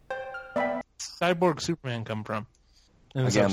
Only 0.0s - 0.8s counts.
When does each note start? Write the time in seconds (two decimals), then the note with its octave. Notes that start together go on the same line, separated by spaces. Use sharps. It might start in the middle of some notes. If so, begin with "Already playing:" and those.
0.10 C5 G5
0.34 F6
0.56 B3 D5 E5 G5 B5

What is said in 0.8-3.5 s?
Cyborg Superman come from? again, episode?